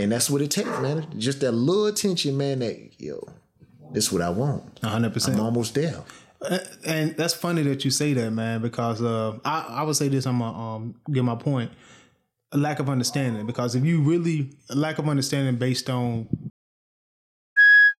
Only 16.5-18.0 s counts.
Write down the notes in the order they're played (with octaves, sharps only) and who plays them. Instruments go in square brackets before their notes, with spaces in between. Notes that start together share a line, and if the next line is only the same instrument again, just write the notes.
[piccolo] G#6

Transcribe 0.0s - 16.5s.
and that's what it takes, man. Just that little attention, man. That yo, this is what I want. hundred I'm percent. almost there. And that's funny that you say that, man, because uh, I, I would say this. I'm gonna um, get my point. A lack of understanding, because if you really a lack of understanding based on